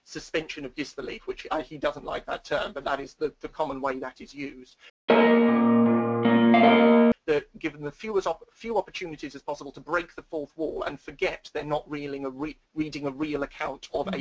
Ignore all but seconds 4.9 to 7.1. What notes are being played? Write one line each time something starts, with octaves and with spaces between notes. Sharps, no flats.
A#3 A#4 D#5
A#2
A#2
A#3
F5
A#3 A#4 D#5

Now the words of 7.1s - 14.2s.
That give them the fewest op- few opportunities as possible to break the fourth wall and forget they're not reeling a re- reading a real account of mm-hmm.